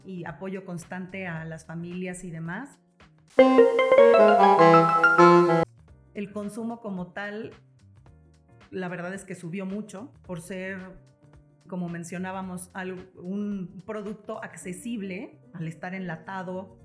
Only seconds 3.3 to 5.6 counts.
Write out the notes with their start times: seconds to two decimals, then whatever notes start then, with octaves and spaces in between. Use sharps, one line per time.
3.39 C4 C5
3.58 A#4
3.79 C5
3.92 C5
3.98 A#3 C#5
4.14 G#3 E5
4.28 F5
4.39 G3 G#5
4.59 E3 C6
4.74 E6
4.89 E6
5.04 F6
5.18 F3 E6
5.48 E3